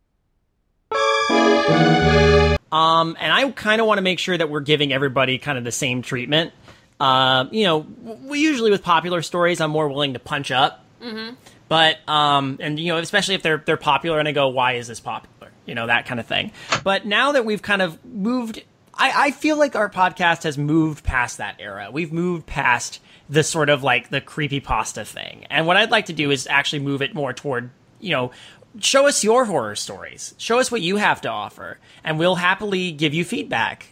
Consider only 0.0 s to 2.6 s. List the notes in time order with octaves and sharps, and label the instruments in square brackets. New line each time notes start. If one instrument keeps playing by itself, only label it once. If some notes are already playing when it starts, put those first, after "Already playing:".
[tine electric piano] A4 C#5 [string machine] D6 G#6
[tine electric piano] A#3 C#4 E4 [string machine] G#4 D5
[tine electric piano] D#3 E3 A#3 [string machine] F#5
[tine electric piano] D#2 [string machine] G#4 D5 G#5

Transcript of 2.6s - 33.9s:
Um and I kind of want to make sure that we're giving everybody kind of the same treatment. Um, you know, we usually with popular stories I'm more willing to punch up. But um and you know, especially if they're they're popular and I go, "Why is this popular?" You know, that kind of thing. But now that we've kind of moved I, I feel like our podcast has moved past that era. We've moved past the sort of like the creepy pasta thing. And what I'd like to do is actually move it more toward, you know, show us your horror stories. Show us what you have to offer. And we'll happily give you feedback.